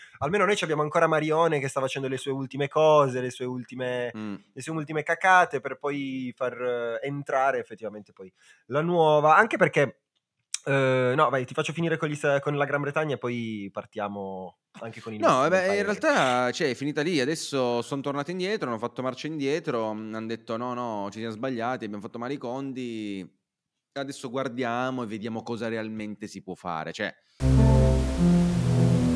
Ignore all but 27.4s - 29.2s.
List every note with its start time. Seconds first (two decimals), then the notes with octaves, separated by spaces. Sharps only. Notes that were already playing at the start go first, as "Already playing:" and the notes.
Already playing: C2 C3
27.56 A3
28.17 F3
28.48 E2 B2
28.78 F3